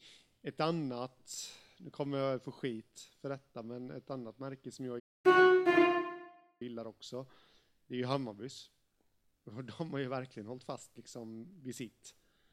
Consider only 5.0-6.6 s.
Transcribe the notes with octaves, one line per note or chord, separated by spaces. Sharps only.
F#4
F4